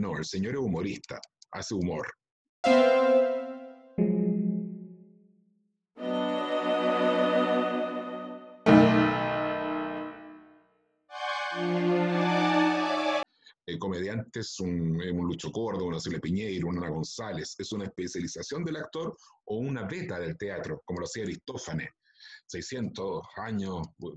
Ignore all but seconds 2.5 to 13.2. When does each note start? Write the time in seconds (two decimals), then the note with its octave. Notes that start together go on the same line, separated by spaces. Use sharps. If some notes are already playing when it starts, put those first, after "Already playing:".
2.64 B3 C4 C5 E5 F5
3.98 F3 F#3 G#3
6.00 F#3 B3 D4 D#5
8.66 B1 D#3 A3
11.07 D5 F#5 G#5 C6 C#6 G6
11.50 F3 D4 F4
12.04 D#4 D5 F#5 G#5 A5 D6
12.68 C#5 D5 E5 G#5 D6